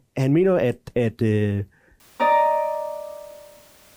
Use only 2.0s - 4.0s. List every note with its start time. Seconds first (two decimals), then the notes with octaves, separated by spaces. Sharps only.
2.20 D5 D#5 A#5 D6